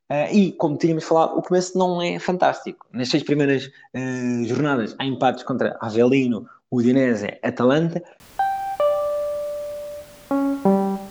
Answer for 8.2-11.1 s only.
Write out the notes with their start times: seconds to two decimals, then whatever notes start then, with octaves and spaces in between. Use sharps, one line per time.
8.39 G5
8.80 D5
10.31 C#4
10.65 G3